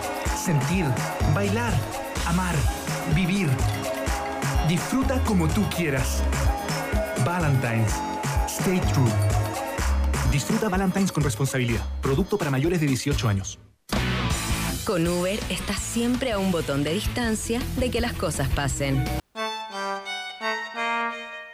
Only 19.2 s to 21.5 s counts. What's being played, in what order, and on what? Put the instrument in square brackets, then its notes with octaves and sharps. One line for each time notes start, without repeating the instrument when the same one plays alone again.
[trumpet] A3 [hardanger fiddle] A5
[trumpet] G3 [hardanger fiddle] G5
[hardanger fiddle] F#5
[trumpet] A3 [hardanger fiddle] A#5
[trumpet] A#3 [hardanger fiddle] D#5
[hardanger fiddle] D#5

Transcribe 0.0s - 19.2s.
sentir, bailar, amar, vivir. Disfruta como tú quieras. Valentine's. Stay true. Disfruta Valentine's con responsabilidad. Producto para mayores de 18 años. Con Uber estás siempre a un botón de distancia de que las cosas pasen.